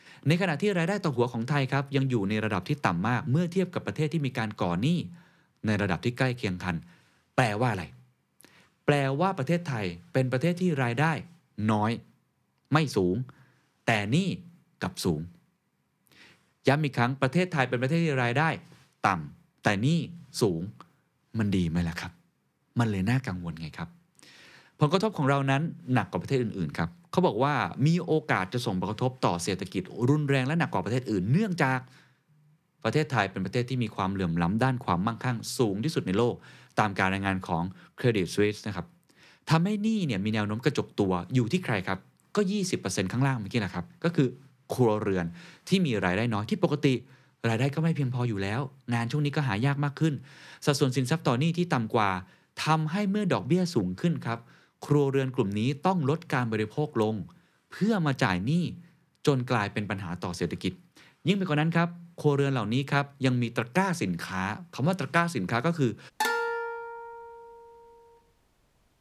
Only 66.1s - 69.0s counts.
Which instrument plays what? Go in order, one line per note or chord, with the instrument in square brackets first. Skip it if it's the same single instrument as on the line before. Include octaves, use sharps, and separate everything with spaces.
[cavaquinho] A#4 A5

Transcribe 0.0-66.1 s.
ในขณะที่รายได้ต่อหัวของไทยครับยังอยู่ในระดับที่ต่ำมาก เมื่อเทียบกับประเทศที่มีการก่อหนี้ในระดับที่ใกล้เคียงกันแปลว่าอะไรแปลว่าประเทศไทยเป็นประเทศที่รายได้น้อยไม่สูงแต่หนี่กลับสูงย้ำอีกครั้งประเทศไทยเป็นประเทศที่รายได้ต่ำแต่นี่สูงมันดีไหมล่ะครับมันเลยน่ากังวลไงครับผลกระทบของเรานั้นหนักกว่าประเทศอื่นๆครับเขาบอกว่ามีโอกาสจะส่งผลกระทบต่อเศรษฐกิจ รุนแรงและหนักกว่าประเทศอื่น เนื่องจากประเทศไทยเป็นประเทศที่มีความเหลื่อมล้ำด้านความมั่งคั่งสูงที่สุดในโลกตามการรายงานของ Credit Suisse นะครับ ทำให้หนี้เนี่ยมีแนวโน้มกระจกตัวอยู่ที่ใครครับก็ 20%ข้างล่างเมื่อกี้แหละครับ ก็คือ ครัวเรือนที่มีรายได้น้อยที่ปกติรายได้ก็ไม่เพียงพออยู่แล้วงานช่วงนี้ก็หายากมากขึ้นสัดส่วนสินทรัพย์ต่อหนี้ที่ต่ำกว่าทำให้เมื่อดอกเบี้ยสูงขึ้นครับครัวเรือนกลุ่มนี้ต้องลดการบริโภคลงเพื่อมาจ่ายหนี้จนกลายเป็นปัญหาต่อเศรษฐกิจยิ่งไปกว่านั้นครับครัวเรือนเหล่านี้ครับยังมีตะกร้าสินค้าคำว่าตะกร้าสินค้าก็คือ